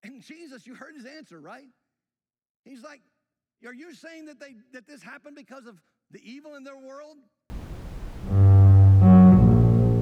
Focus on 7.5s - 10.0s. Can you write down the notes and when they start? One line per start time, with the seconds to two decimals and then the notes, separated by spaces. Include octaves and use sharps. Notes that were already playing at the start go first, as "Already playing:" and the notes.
8.26 G2
9.01 F#3
9.37 A#1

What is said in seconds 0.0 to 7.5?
And Jesus, you heard his answer, right? He's like, Are you saying that, they, that this happened because of the evil in their world?